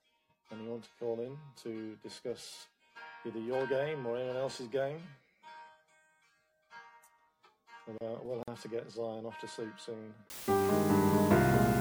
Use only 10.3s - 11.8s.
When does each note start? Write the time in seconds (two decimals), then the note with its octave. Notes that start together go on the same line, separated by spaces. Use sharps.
10.48 G2 G4
10.68 D#3 G#3
10.89 G2
11.11 D#3 G#3
11.31 C2 F4
11.51 A#2 G#3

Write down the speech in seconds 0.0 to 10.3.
and you want to call in to discuss either your game or anyone else's game. But, uh, we'll have to get Zion off to sleep soon